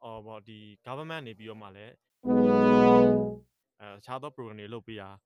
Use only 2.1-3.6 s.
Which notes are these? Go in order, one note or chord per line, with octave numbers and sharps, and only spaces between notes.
B1 G#3 B3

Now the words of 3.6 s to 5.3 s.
အဲတခြားသော program တွေလုပ်ပေးတာ